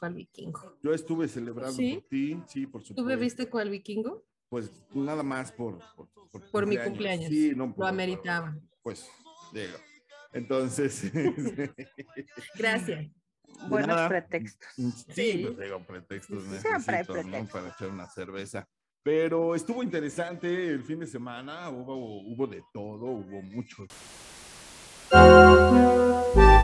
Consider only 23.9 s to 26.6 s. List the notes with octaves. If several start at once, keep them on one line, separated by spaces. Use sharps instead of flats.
E2 G#3 F#4 C5 F6
B3
G#1 G4 A5